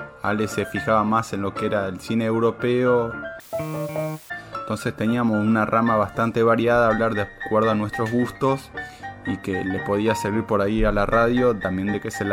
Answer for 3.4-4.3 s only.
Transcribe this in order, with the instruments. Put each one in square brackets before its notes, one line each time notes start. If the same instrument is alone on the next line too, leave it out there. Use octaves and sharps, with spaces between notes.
[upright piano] E5
[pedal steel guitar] D#3
[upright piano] D5
[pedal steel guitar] D#3
[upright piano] D#5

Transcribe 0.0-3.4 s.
Ale se fijaba más en lo que era el cine europeo,